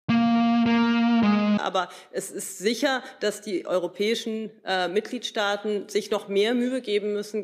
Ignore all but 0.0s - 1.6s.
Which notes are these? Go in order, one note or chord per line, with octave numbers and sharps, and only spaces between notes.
A#3
A#3
G#3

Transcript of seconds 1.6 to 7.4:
Aber es ist sicher, dass die europäischen äh, Mitgliedstaaten sich noch mehr Mühe geben müssen,